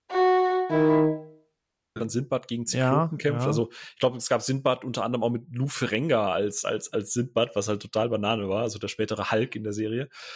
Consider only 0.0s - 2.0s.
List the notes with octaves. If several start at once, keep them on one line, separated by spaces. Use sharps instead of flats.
F#4
D#3 E4